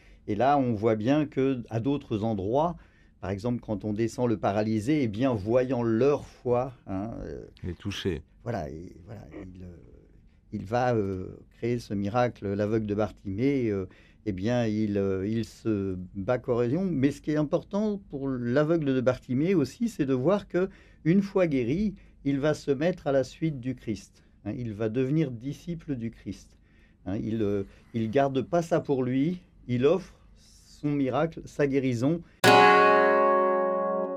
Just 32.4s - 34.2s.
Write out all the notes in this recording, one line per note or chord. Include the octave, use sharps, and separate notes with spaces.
F#3 G#3 C#4